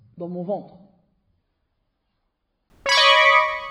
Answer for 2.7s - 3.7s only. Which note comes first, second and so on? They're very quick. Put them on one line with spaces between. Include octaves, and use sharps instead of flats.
C#5 B5 C#6 D6 D#5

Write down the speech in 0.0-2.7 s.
dans mon ventre.